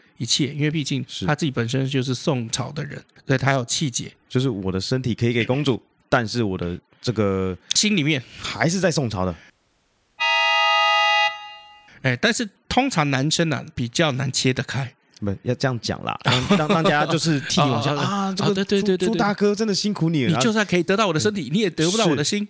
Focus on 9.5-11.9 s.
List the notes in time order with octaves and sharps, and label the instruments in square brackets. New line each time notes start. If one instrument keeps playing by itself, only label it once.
[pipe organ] E5 G#5 A#5 D#6